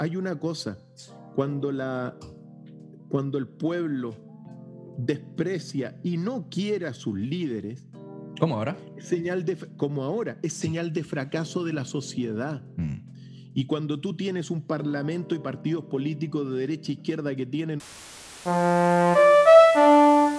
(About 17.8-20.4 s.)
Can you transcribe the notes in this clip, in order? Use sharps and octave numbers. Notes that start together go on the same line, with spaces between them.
F3
D5
E5
D4